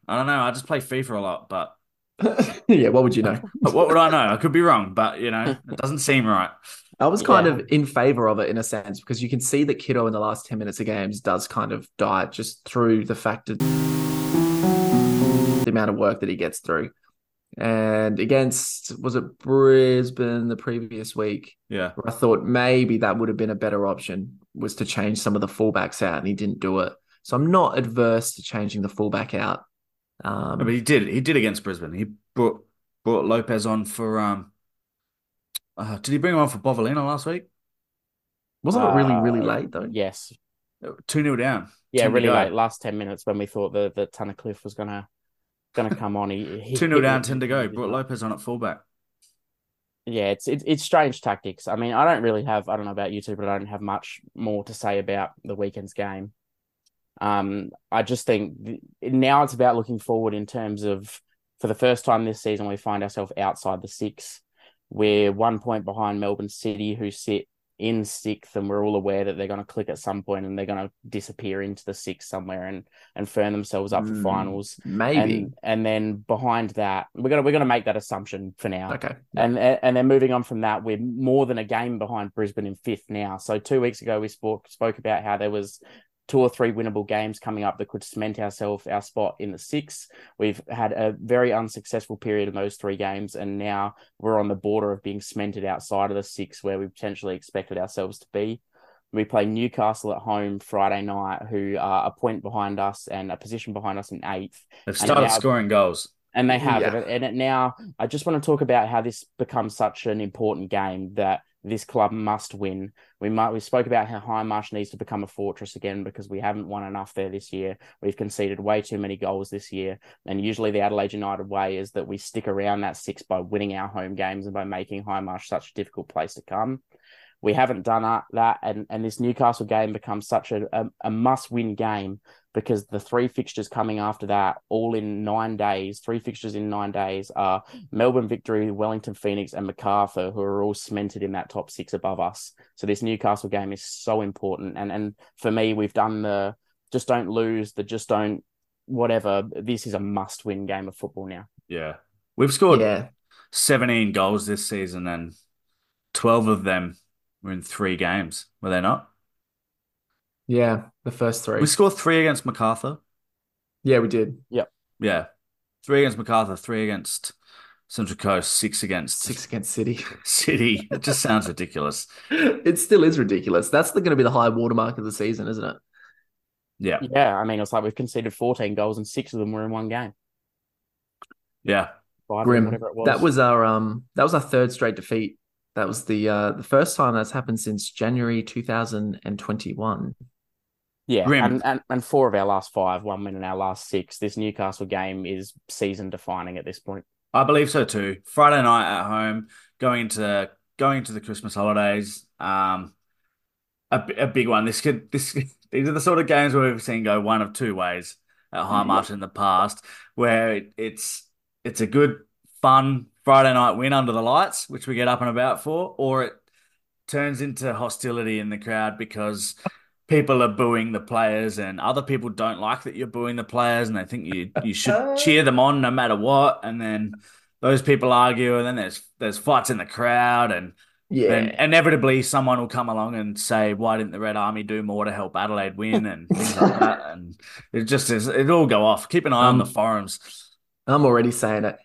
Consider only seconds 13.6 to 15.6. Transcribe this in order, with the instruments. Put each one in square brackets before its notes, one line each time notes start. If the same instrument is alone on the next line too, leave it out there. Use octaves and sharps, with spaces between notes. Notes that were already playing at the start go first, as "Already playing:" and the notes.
Already playing: [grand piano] C3 D#3
E3
F#3
B2
C3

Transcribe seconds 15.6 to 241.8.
the amount of work that he gets through. And against, was it Brisbane the previous week? Yeah. Where I thought maybe that would have been a better option was to change some of the fullbacks out and he didn't do it. So I'm not adverse to changing the fullback out. Um, But he did. He did against Brisbane. He brought brought Lopez on for um. Uh, did he bring him on for Bovalina last week? wasn't it really, really Uh, late though? Yes. Two 0 down. Yeah, 10 to really go. late. Last ten minutes when we thought the the Tunnicliffe was gonna gonna come on. He, he Two 0 down, ten to go. Brought Lopez on at fullback. Yeah, it's it's it's strange tactics. I mean, I don't really have I don't know about you two, but I don't have much more to say about the weekend's game. Um, I just think th- now it's about looking forward in terms of for the first time this season we find ourselves outside the six. We're one point behind Melbourne City, who sit in sixth, and we're all aware that they're going to click at some point and they're going to disappear into the six somewhere and and firm themselves up for Hmm, finals. Maybe. And and then behind that, we're gonna we're gonna make that assumption for now. okay. And and then moving on from that, we're more than a game behind Brisbane in fifth now. So two weeks ago, we spoke spoke about how there was two or three winnable games coming up that could cement ourselves our spot in the six. We've had a very unsuccessful period in those three games, and now we're on the border of being cemented outside of the six, where we potentially expected ourselves to be. We play Newcastle at home Friday night, who are a point behind us and a position behind us in eighth They've started now- scoring goals. and they have Yeah. it. And it now, I just want to talk about how this becomes such an important game that this club must win. We might we spoke about how Hindmarsh needs to become a fortress again because we haven't won enough there this year. We've conceded way too many goals this year, and usually the Adelaide United way is that we stick around that six by winning our home games and by making Hindmarsh such a difficult place to come. We haven't done that, and, and this Newcastle game becomes such a, a, a must win game because the three fixtures coming after that, all in nine days, three fixtures in nine days, are Melbourne Victory, Wellington Phoenix, and Macarthur, who are all cemented in that top six above us. So this Newcastle game is so important. And and for me, we've done the just don't lose, the just don't whatever. This is a must win game of football now. Yeah. We've scored Yeah. 17 goals this season, and 12 of them were in three games, were they not? Yeah. The first three. We scored three against MacArthur. Yeah, we did. Yep. Yeah. Three against MacArthur, three against Central Coast, six against Six against City. City. It just sounds ridiculous. it still is ridiculous. That's going to be the high watermark of the season, isn't it? Yeah. Yeah, I mean, it's like we've conceded 14 goals and six of them were in one game. Yeah. Five, Grim. whatever it was. That was our um that was our third straight defeat. That was the uh the first time that's happened since January 2021. Yeah, Grim. and, and and four of our last five, one win in our last six. This Newcastle game is season defining at this point. I believe so too. Friday night at home, going into going into the Christmas holidays. Um, a, a big one. This could this these are the sort of games where we've seen go one of two ways at Hindmarsh in the past, where it, it's it's a good fun Friday night win under the lights, which we get up and about for, or it turns into hostility in the crowd because people are booing the players and other people don't like that you're booing the players and they think you you should cheer them on no matter what and then those people argue and then there's there's fights in the crowd and Yeah. then inevitably someone will come along and say why didn't the Red Army do more to help Adelaide win and things like that and it just is it all go off keep an eye on Um, the forums I'm already saying it.